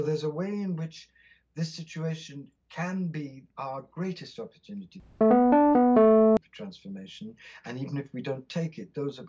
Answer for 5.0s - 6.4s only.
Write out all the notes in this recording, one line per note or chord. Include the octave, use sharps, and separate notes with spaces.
A3
B3
D4
B3
A3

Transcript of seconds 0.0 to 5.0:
there's a way in which this situation can be our greatest opportunity